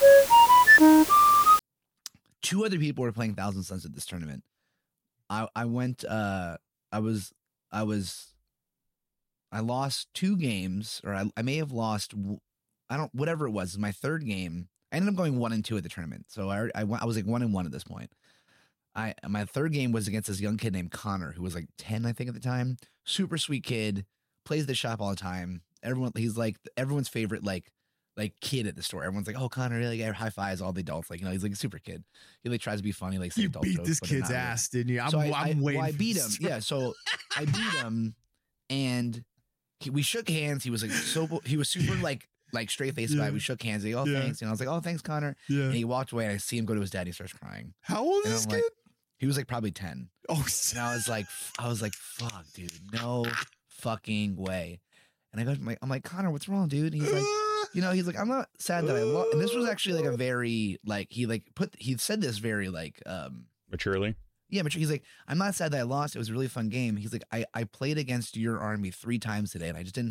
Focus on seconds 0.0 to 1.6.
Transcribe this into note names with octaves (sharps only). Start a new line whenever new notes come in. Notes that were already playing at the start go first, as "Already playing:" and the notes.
C#5
A#5
B5
A6
D#4
D6
D#6